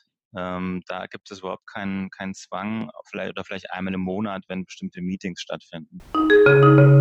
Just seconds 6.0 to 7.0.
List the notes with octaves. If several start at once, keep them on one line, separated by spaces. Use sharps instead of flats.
D#4
G#4
C#3
D#4
C#3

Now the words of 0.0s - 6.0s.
Ähm, da gibt es überhaupt keinen, keinen Zwang, vielleicht oder vielleicht einmal im Monat, wenn bestimmte Meetings stattfinden.